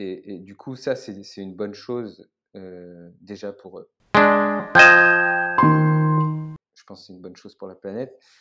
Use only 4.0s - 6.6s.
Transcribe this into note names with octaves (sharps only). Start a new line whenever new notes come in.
G#3 D4
F3 D#5 G5 G6 G#6 E7
D#3 C6